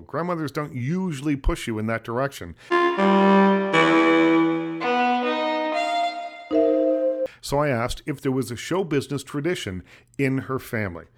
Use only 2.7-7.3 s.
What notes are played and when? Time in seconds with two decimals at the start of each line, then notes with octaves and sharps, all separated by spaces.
2.71 F4
2.98 G3
3.73 E3
4.81 B3
5.24 D#4
5.74 F5
6.51 D#4 A#4 C5 E5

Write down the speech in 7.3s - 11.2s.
So I asked if there was a show business tradition in her family.